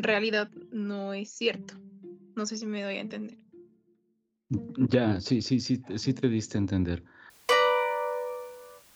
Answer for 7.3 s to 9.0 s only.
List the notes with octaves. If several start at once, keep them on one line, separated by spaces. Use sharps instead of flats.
B4 D5 A#5